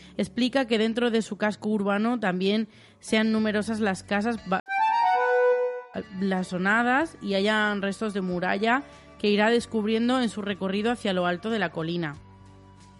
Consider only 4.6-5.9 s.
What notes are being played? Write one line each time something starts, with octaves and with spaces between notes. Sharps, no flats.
G5
A5
A#5
F#5
B4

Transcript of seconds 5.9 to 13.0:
blasonadas y hayan restos de muralla que irá descubriendo en su recorrido hacia lo alto de la colina.